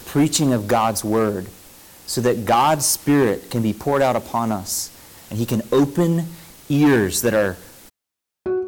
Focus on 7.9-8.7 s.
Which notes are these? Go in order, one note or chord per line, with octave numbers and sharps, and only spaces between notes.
F#4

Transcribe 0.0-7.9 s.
preaching of God's word, so that God's Spirit can be poured out upon us, and He can open ears that are